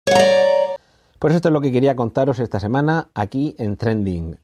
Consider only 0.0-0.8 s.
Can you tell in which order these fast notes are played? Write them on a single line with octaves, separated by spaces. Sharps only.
C#5 F#5 A#5 D5